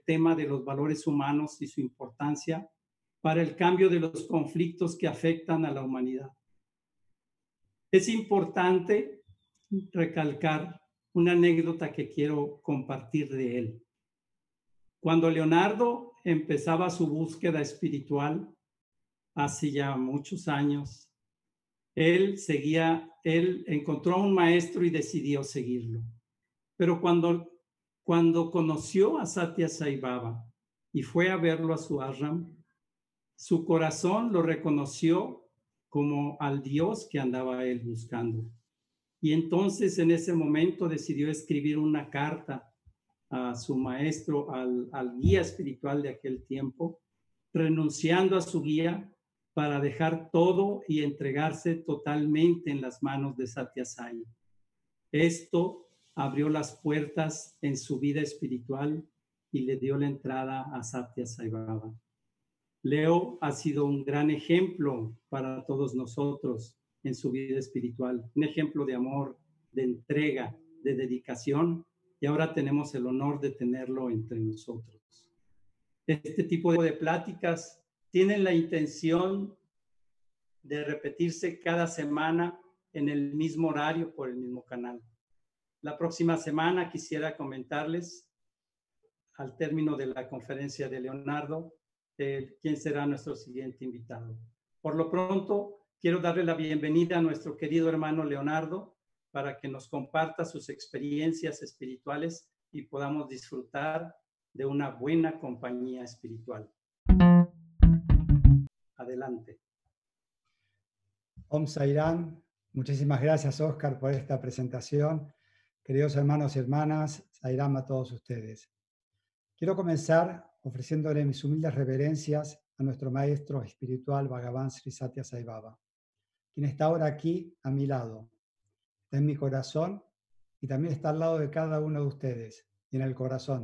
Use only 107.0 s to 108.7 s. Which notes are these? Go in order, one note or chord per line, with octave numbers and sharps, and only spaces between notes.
F#3
F3
E3
D3
D#3
D3
C#3